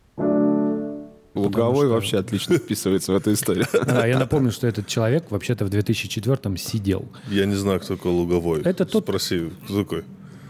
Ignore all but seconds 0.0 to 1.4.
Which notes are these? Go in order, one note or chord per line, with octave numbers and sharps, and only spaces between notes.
D3 F#3 A3 D4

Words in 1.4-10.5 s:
Луговой что- вообще отлично вписывается в эту историю. Да, я напомню, что этот человек вообще-то в 2004-м сидел. Я не знаю, кто такой Луговой. Это тот- Спроси, кто такой?